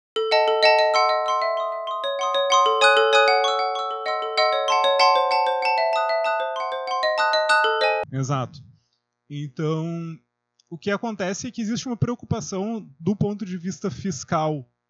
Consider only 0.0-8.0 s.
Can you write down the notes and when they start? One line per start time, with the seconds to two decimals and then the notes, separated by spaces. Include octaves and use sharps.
0.16 A4
0.31 D#5 F#5 A5
0.48 A4
0.63 D#5 F#5 A5
0.79 D#5
0.94 F#5 C6 E6
1.09 D#5
1.26 F#5 C6 E6
1.42 E5
1.57 C6 D#6
1.72 E5
1.87 C6 D#6
2.04 C#5
2.19 F#5 C6 D#6
2.35 C#5
2.50 F#5 C6 D#6
2.66 A4
2.81 C#5 G#5 D#6 F#6
2.97 A4
3.13 C#5 G#5 D#6 F#6
3.28 F#5
3.44 C#6 E6
3.59 F#5
3.75 C#6 E6
3.91 A4
4.06 D#5 F#5 C6 E6
4.22 A4
4.37 D#5 F#5 C6 E6
4.53 C#5
4.68 F#5 A5 C6
4.84 C#5
4.99 F#5 A5 C6
5.15 C5
5.31 F#5 A5
5.47 C5
5.62 F#5 A5
5.78 E5
5.93 A5 D#6 F#6
6.09 E5
6.24 A5 D#6 F#6
6.40 C5
6.56 F#5 C6
6.72 C5
6.87 F#5 C6
7.03 D#5
7.18 A5 D#6 F#6
7.33 D#5
7.49 A5 D#6 F#6
7.64 A4
7.81 C5 D#5 G#5